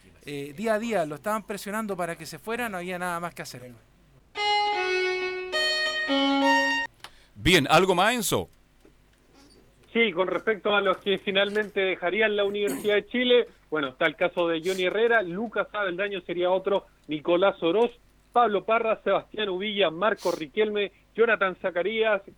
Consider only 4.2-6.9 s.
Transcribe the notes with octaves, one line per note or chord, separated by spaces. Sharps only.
G#4
F#4
D#5
C#4
A#5